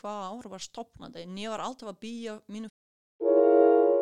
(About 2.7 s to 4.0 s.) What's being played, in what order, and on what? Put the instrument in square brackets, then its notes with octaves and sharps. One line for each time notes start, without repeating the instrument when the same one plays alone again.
[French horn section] E4 F4 G#4 A#4 C#5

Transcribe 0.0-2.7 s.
hvað ára var stopnað en ég var alltaf að býja mínu